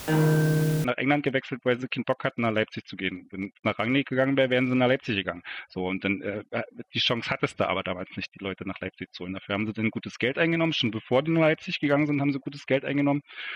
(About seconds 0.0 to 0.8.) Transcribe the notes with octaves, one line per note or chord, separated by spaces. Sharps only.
C#2 D#3